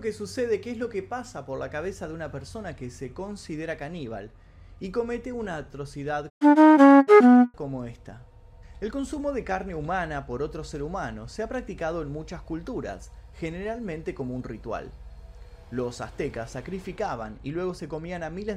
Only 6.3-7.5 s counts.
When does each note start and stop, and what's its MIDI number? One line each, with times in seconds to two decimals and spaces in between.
6.42 6.52 62
6.56 6.76 63
6.78 6.99 61
7.08 7.21 68
7.22 7.41 59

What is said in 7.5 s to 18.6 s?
como esta? El consumo de carne humana por otro ser humano se ha practicado en muchas culturas, generalmente como un ritual. Los aztecas sacrificaban y luego se comían a miles